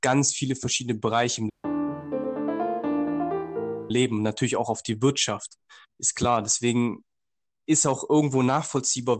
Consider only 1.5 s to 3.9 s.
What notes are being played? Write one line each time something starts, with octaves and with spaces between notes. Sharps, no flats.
E2 D4
D3
A3 C4
C4
A3 D4
E4
A#3 F4
E2 D4
E3 D4
F4
E3 G4
A2 A#4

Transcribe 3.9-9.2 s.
Leben, natürlich auch auf die Wirtschaft, ist klar. Deswegen ist auch irgendwo nachvollziehbar,